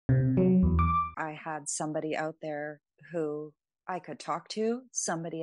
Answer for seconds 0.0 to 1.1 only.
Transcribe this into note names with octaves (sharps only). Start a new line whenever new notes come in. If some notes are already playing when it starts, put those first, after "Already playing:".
C3
F#3
E2
D6